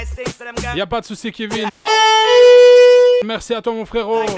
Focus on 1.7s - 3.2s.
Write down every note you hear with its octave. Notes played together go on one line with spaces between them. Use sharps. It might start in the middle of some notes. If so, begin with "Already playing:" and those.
A4
B4